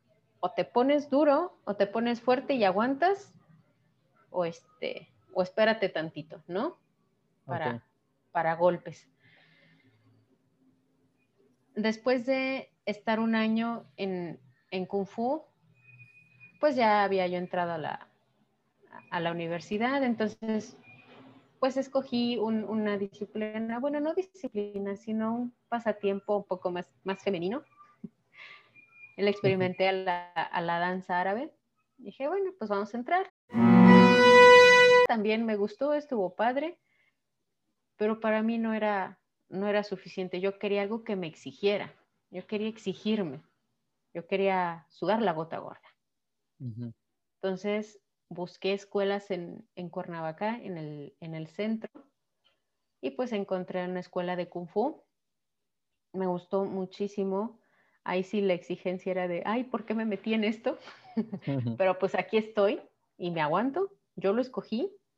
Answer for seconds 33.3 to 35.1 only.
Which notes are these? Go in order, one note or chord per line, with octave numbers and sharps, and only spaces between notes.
A#2 F#3 B3
B4